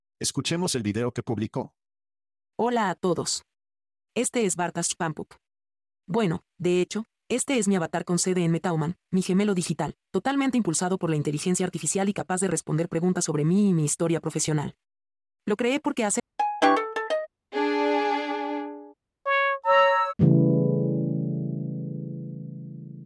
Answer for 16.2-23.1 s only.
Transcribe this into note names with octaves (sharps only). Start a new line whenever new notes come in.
G#5
E3 D4 G4 C#6
A4
A4
D#5
D4 G#4
C#5
C#5 A#5 E6
C#3 E3 G3 A3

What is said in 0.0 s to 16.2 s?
Escuchemos el video que publicó. Hola a todos. Este es Bartash Pampuk. Bueno, de hecho, este es mi avatar con sede en Metauman, mi gemelo digital, totalmente impulsado por la inteligencia artificial y capaz de responder preguntas sobre mí y mi historia profesional. Lo creé porque hace